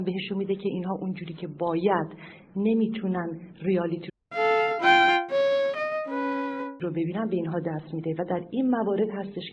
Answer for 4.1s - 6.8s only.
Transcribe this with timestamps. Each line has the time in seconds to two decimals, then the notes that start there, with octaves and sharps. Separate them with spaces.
4.33 A4 F5
4.80 F4 G5
5.31 C#5
5.76 D#5
6.06 C#4 B4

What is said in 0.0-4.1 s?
بهشون میده که اینها اونجوری که باید نمی‌تونن ریالیتی